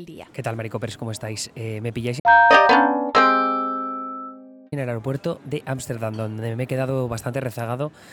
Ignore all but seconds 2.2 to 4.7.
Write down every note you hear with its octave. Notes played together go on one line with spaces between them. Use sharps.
F5 A#5 G6
G4 D5 D#5
B3 C#4 D4
G#3 C4 G4 E6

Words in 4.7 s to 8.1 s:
en el aeropuerto de Ámsterdam, donde me he quedado bastante rezagado.